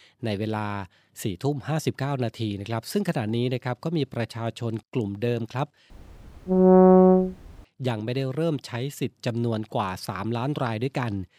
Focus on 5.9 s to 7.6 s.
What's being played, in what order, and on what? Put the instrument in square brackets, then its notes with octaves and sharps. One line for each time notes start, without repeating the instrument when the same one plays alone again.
[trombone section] F#3